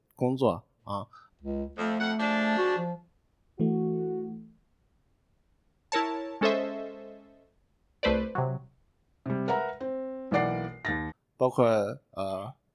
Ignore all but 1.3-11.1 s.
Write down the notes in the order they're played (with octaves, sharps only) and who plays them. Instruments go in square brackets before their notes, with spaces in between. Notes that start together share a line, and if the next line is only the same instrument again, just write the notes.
[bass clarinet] C#2
[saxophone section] F2 [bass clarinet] A3
[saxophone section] F2 F#5
F3 G#3 D4
[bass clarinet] F#4
F3
[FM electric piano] E3 A3 [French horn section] F#4
[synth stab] E4 A#4 C#5 A5
G#3 C#4 A4 C5 D#5 E5
C2 A3 B4 C5 D5
C3 F#3
[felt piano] C3 G3
A#4 B4 E5 F#5 A#5
C4
B1 E3 A#3 D5 F#5 C7
D#2 A6 A#6